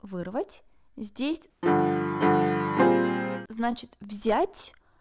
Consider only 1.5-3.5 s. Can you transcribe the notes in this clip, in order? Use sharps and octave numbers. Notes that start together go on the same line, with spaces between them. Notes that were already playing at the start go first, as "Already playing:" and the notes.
G2 D3 F3
G2 D3 F3
A#2 G3 C4 F4 G#4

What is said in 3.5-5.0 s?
значит взять,